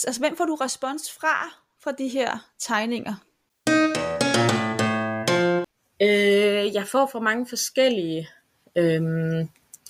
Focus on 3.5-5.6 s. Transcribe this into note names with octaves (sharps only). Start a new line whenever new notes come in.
D#4
E2
C#4
A#2
A2
A2
F3